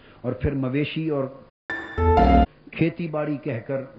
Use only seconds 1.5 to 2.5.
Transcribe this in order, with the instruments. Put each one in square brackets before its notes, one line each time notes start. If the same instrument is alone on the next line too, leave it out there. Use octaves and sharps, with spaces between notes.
[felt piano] A6
[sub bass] E2 [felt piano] A4
[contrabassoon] D#1 [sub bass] B1 [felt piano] F5